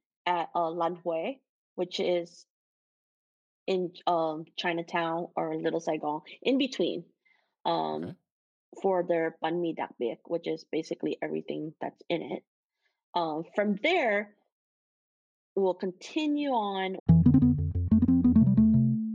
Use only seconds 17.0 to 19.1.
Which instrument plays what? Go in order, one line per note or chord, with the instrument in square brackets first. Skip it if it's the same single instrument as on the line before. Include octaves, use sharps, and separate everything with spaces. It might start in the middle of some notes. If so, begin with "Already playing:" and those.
[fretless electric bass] F2 E3
D3 B3
C4
F2 B3
F2
F2
F2 A3
B3
F2 C4
E2 B3
A3
C3
G3
E2 A3
C3